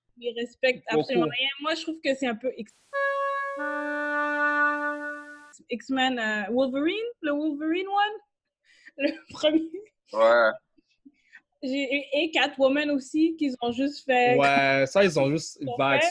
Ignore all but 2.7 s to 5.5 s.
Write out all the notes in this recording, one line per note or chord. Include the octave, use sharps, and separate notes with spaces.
C#5
D4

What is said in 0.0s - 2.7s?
ils respectent Beaucoup. absolument rien. Moi, je trouve que c'est un peu